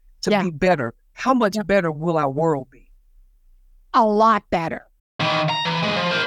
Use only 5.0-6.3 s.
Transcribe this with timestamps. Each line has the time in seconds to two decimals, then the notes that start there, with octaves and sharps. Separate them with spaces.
5.21 D#3 E3
5.49 A#5
5.65 E3
5.83 D2 G#3
5.96 F3
6.11 A#4 C5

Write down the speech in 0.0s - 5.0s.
to yeah. be better, how much yeah. better will our world be? A lot better.